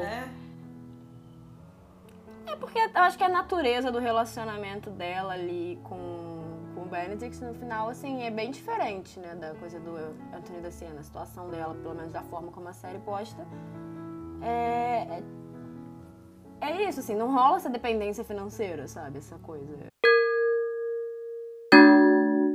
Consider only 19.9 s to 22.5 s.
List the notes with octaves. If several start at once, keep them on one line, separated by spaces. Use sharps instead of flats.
A#4 G#6
A3 D4 F#4 G#6 A6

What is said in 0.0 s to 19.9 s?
Né? É porque eu acho que a natureza do relacionamento dela ali com, com o Benedict no final, assim, é bem diferente, né? Da coisa do Anthony da Siena, a situação dela, pelo menos da forma como a série posta. É, é, é isso, assim, não rola essa dependência financeira, sabe? Essa coisa.